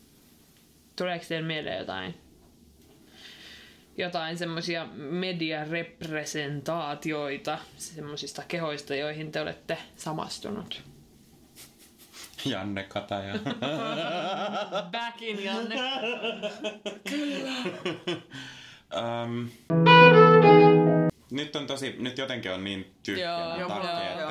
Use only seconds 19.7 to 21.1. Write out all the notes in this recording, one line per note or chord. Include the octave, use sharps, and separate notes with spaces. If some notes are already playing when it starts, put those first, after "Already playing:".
Already playing: C#3 E3 E4
B4
B3
A4
D#3 G#4
D#4